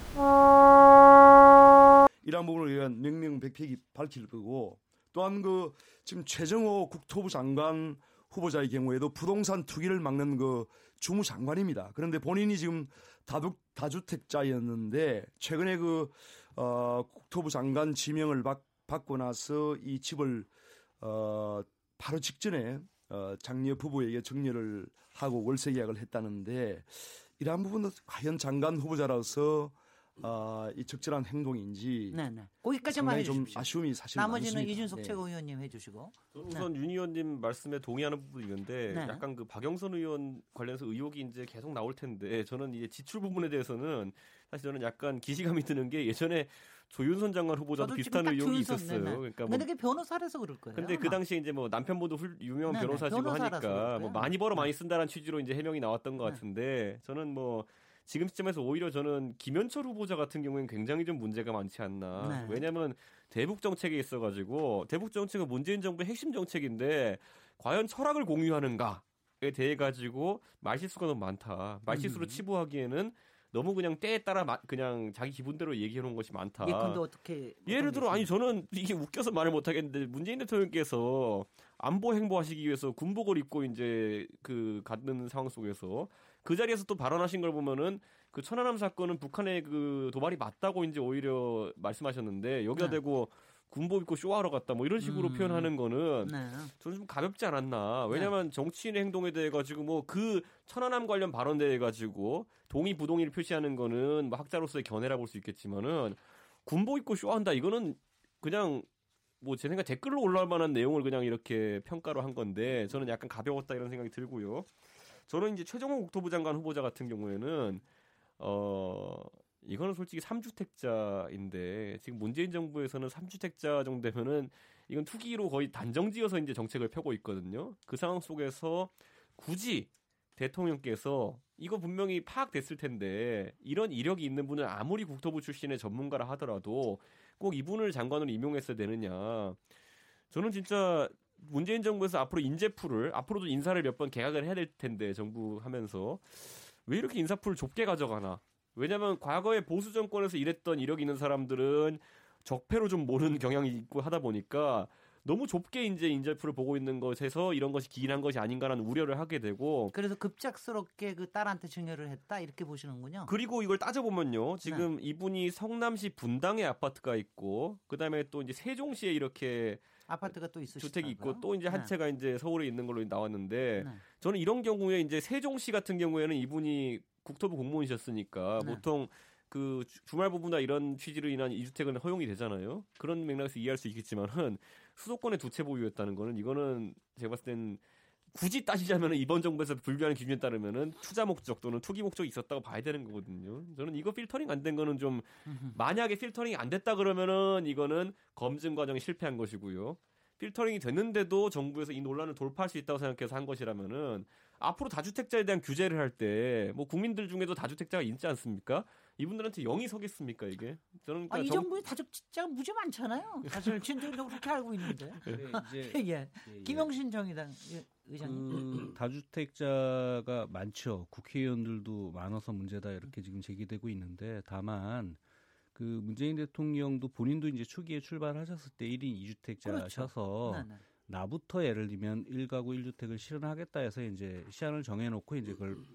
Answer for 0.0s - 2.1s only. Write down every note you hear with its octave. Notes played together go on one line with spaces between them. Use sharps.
C#4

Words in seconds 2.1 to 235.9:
이러한 부분을 위한 명명백백이 밝힐 거고, 또한 그 지금 최정호 국토부 장관 후보자의 경우에도 부동산 투기를 막는 그 주무장관입니다. 그런데 본인이 지금 다둑, 다주택자였는데 최근에 그, 어, 국토부 장관 지명을 받, 받고 나서 이 집을, 어, 바로 직전에 어, 장녀 부부에게 정려를 하고 월세 계약을 했다는데 이러한 부분도 과연 장관 후보자로서 어, 이 적절한 행동인지 네네. 거기까지만 해주십시오. 좀 아쉬움이 사실 나머지는 많습니다. 이준석 네. 최고위원님 해주시고 우선 네. 윤 의원님 말씀에 동의하는 부분이 있는데 네. 약간 그 박영선 의원 관련해서 의혹이 이제 계속 나올 텐데 저는 이제 지출 부분에 대해서는 사실 저는 약간 기시감이 드는 게 예전에 조윤선 장관 후보자도 비슷한 의혹이 있었어요. 네네. 그러니까 뭐 근데 변호사라서 그럴 거예요. 근데 그 당시에 이제 뭐 남편분도 훌, 유명한 네네. 변호사시고 하니까 뭐 많이 벌어 많이 쓴다는 취지로 이제 해명이 나왔던 것 네. 같은데 저는 뭐 지금 시점에서 오히려 저는 김현철 후보자 같은 경우에는 굉장히 좀 문제가 많지 않나. 네. 왜냐하면 대북 정책에 있어가지고 대북 정책은 문재인 정부의 핵심 정책인데 과연 철학을 공유하는가 에 대해 가지고 말실수가 너무 많다. 말실수로 음. 치부하기에는 너무 그냥 때에 따라 마, 그냥 자기 기분대로 얘기해 놓은 것이 많다. 예, 근데 어떻게 예를 들어 아니 저는 이게 웃겨서 말을 못 하겠는데 문재인 대통령께서 안보 행보하시기 위해서 군복을 입고 이제 그 갖는 상황 속에서 그 자리에서 또 발언하신 걸 보면은 그 천안함 사건은 북한의 그 도발이 맞다고 이제 오히려 말씀하셨는데 여기다 네. 대고 군복 입고 쇼하러 갔다 뭐 이런 식으로 음. 표현하는 거는 네. 저는 좀 가볍지 않았나. 왜냐면 네. 정치인의 행동에 대해 가지고 뭐 그 천안함 관련 발언 대해 가지고 동의 부동의를 표시하는 거는 뭐 학자로서의 견해라 볼 수 있겠지만은 군복 입고 쇼한다 이거는 그냥 뭐제 생각 댓글로 올라올 만한 내용을 그냥 이렇게 평가로 한 건데 저는 약간 가벼웠다 이런 생각이 들고요. 저는 이제 최종호 국토부 장관 후보자 같은 경우에는 어 이거는 솔직히 3주택자인데 지금 문재인 정부에서는 3주택자 정도 되면은 이건 투기로 거의 단정지어서 이제 정책을 펴고 있거든요. 그 상황 속에서 굳이 대통령께서 이거 분명히 파악됐을 텐데 이런 이력이 있는 분은 아무리 국토부 출신의 전문가라 하더라도 꼭 이분을 장관으로 임용했어야 되느냐. 저는 진짜 문재인 정부에서 앞으로 인재풀을 앞으로도 인사를 몇 번 개각을 해야 될 텐데 정부 하면서 왜 이렇게 인사풀을 좁게 가져가나 왜냐하면 과거에 보수 정권에서 일했던 이력 있는 사람들은 적폐로 좀 모르는 경향이 있고 하다 보니까 너무 좁게 이제 인재풀을 보고 있는 것에서 이런 것이 기인한 것이 아닌가라는 우려를 하게 되고 그래서 급작스럽게 그 딸한테 증여를 했다 이렇게 보시는군요. 그리고 이걸 따져보면요. 지금 네. 이분이 성남시 분당에 아파트가 있고 그다음에 또 이제 세종시에 이렇게 아파트가 또 있으시죠. 주택이 있고 또 이제 한 네. 채가 이제 서울에 있는 걸로 나왔는데 네. 저는 이런 경우에 이제 세종시 같은 경우에는 이분이 국토부 공무원이셨으니까 네. 보통 그 주말 부부나 이런 취지로 인한 이주택은 허용이 되잖아요. 그런 맥락에서 이해할 수 있겠지만은 수도권의 두채 보유였다는 거는 이거는 제가 봤을 땐 굳이 따지자면 이번 정부에서 불교하는 기준에 따르면은 투자 목적 또는 투기 목적이 있었다고 봐야 되는 거거든요. 저는 이거 필터링 안 된 거는 좀 만약에 필터링이 안 됐다 그러면은 이거는 검증 과정이 실패한 것이고요. 필터링이 됐는데도 정부에서 이 논란을 돌파할 수 있다고 생각해서 한 것이라면은 앞으로 다주택자에 대한 규제를 할 때 뭐 국민들 중에도 다주택자가 있지 않습니까? 이분들한테 영이 서겠습니까 이게? 저는 그러니까 아, 이 정... 정부에 다주택자가 무지 많잖아요. 사실 진정적으로 그렇게 알고 있는데. 네, 이제, 예. 예, 예. 김영신 정의당 의장님. 그 다주택자가 많죠. 국회의원들도 많아서 문제다 이렇게 지금 제기되고 있는데 다만 그 문재인 대통령도 본인도 이제 초기에 출발하셨을 때 1인 2주택자셔서 그렇죠. 네, 네. 나부터 예를 들면 1가구 1주택을 실현하겠다 해서 이제 시한을 정해놓고 이제 그걸